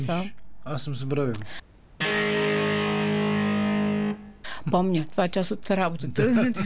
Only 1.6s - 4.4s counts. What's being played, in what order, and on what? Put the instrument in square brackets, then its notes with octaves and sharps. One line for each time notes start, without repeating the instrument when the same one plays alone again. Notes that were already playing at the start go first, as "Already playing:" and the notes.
[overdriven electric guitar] D#3 G#3